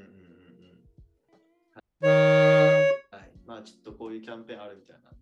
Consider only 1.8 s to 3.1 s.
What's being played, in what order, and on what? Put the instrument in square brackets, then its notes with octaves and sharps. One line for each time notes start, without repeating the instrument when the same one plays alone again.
[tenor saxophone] D#3 [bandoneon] C#5